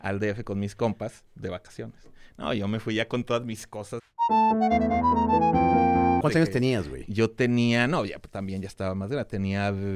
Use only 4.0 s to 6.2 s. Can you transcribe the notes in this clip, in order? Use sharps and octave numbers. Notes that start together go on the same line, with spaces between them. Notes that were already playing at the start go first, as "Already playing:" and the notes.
A#5
A3 A5
A3
F#5
E2 F5
E5
E2 F5
B5
A3 A#5
E3 A5
G#5
F2 G5
A#3
F2